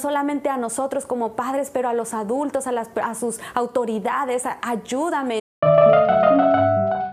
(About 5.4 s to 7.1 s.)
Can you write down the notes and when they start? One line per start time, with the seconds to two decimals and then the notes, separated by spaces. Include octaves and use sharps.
5.62 D#3 D5 E5
5.78 D5 E5
5.86 A3
5.93 D#5 F5
6.08 F#3 E5 F#5
6.23 D#5 F5
6.31 C#4
6.39 E5 F#5
6.54 G#2 E5 F#5
6.76 G3
6.91 F#5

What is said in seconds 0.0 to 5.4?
solamente a nosotros como padres, pero a los adultos, a, las, a sus autoridades, ayúdame,